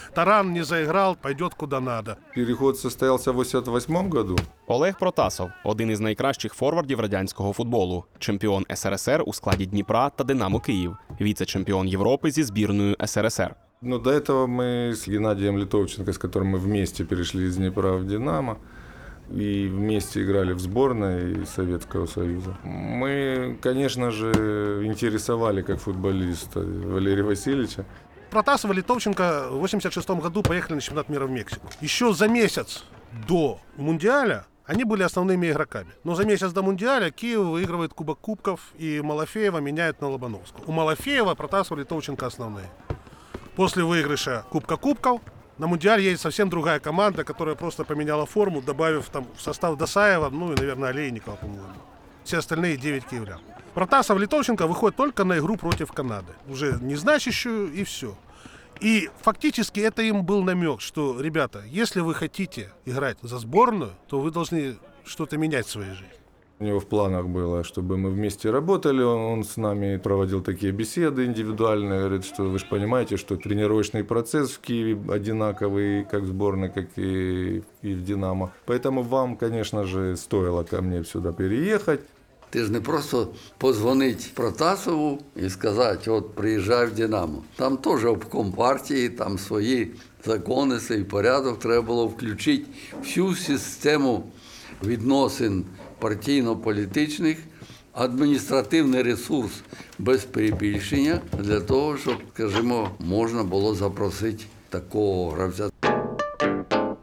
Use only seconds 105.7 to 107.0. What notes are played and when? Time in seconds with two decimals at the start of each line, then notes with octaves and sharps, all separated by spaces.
105.83 D#2 B2 G#3 A3 D5 G#5
106.19 D5
106.40 G2 A#2 D3 D5
106.71 A2 G#3 C4 D4